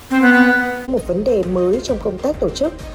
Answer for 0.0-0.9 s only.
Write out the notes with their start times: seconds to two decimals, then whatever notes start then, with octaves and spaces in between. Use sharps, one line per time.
0.10 C4
0.22 B3
0.33 B3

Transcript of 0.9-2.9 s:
một vấn đề mới trong công tác tổ chức.